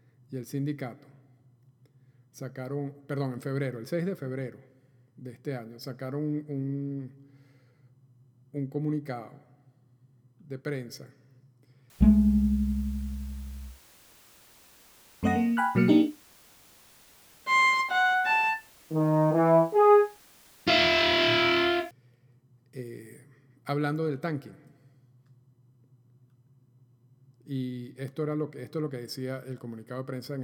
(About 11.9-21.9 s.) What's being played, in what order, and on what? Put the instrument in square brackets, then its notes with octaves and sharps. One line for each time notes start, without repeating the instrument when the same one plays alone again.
[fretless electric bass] C2 G#3 A3
[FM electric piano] F#2 A3 C4 D#5 F#5 A#6
A#3
G5 G#5 B5 F6 F#6
B2 F#3 A#3 F6 C#7
A#3 D4 D#4 G4
[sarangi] C6
F#5
A5
[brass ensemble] D#3
E3
G#4
[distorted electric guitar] F4 E5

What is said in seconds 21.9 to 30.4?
eh, hablando del tanking. Y esto, era lo que, esto es lo que decía el comunicado de prensa en